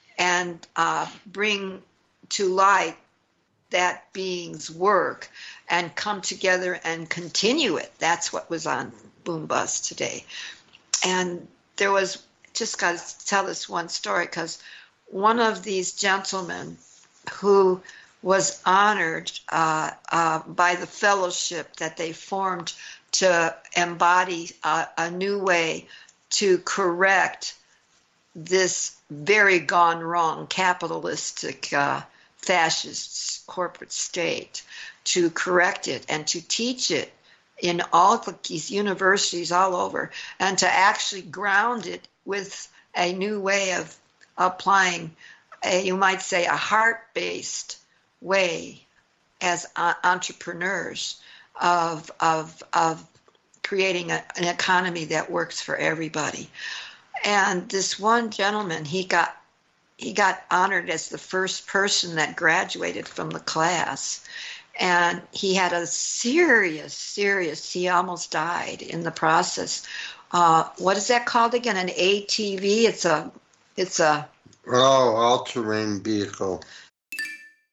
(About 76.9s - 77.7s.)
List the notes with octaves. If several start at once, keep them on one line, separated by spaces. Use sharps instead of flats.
E7
A6
D7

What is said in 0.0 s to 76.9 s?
and uh, bring to light that being's work and come together and continue it. That's what was on Boom Bust today. And there was just got to tell this one story because one of these gentlemen who was honored uh, uh, by the fellowship that they formed to embody a, a new way to correct this very gone wrong capitalistic uh, fascist corporate state, to correct it and to teach it in all these universities all over, and to actually ground it with a new way of applying, a, you might say, a heart based way as uh, entrepreneurs of, of, of creating a, an economy that works for everybody. And this one gentleman, he got he got honored as the first person that graduated from the class. And he had a serious, serious, he almost died in the process. Uh, what is that called again? An ATV? It's a, it's a. Oh, all terrain vehicle.